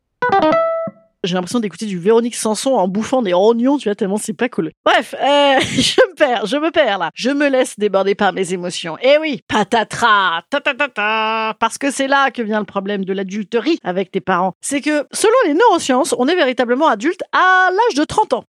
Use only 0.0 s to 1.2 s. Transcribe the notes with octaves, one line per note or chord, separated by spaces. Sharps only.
B4
G4
D#4
E5